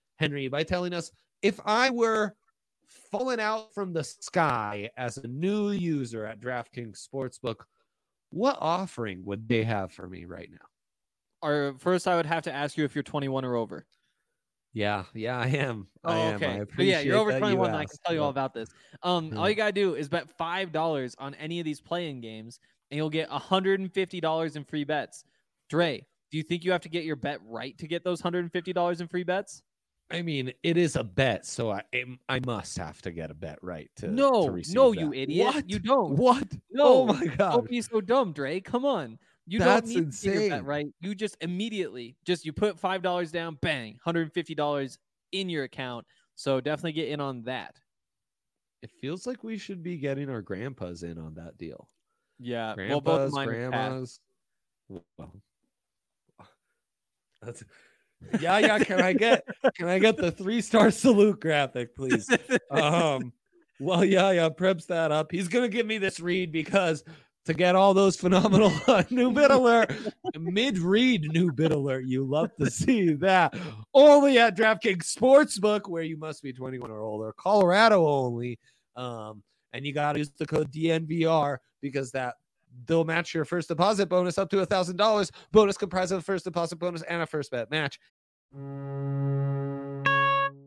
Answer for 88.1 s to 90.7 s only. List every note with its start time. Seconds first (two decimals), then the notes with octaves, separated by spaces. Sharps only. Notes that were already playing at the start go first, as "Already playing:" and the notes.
88.55 C#3
90.06 C#5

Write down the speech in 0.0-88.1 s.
Henry, by telling us if I were falling out from the sky as a new user at DraftKings Sportsbook, what offering would they have for me right now? Or first, I would have to ask you if you're 21 or over. Yeah, yeah, I am. Oh, I am. okay. I But yeah, you're over that 21. I can tell you all about this. Um, all you gotta do is bet five dollars on any of these playing games, and you'll get 150 dollars in free bets. Dre, do you think you have to get your bet right to get those 150 dollars in free bets? I mean, it is a bet, so I I must have to get a bet right to no, to receive no, that. you idiot. What? You don't. What? No. Oh my god, Don't be so dumb, Dre. Come on. You That's don't need to get your bet insane. right. You just immediately just you put five dollars down, bang, 150 dollars in your account. So definitely get in on that. It feels like we should be getting our grandpas in on that deal. Yeah. well, both Grandpas, mine grandmas. Well, that's yeah, yeah. Can I get can I get the three star salute graphic, please? um well yeah yeah preps that up he's gonna give me this read because to get all those phenomenal new bid alert mid read new bid alert. You love to see that. Only at draftkings sportsbook where you must be 21 or older. Colorado only. Um and you got to use the code dnvr because that they'll match your first deposit bonus up to a thousand dollars. Bonus comprised of a first deposit bonus and a first bet match.